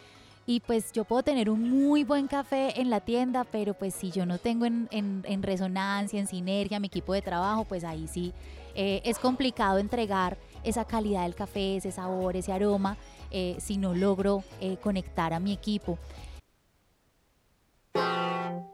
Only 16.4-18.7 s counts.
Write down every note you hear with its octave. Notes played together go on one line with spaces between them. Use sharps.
B2 F3 A3 G4 G#4 C5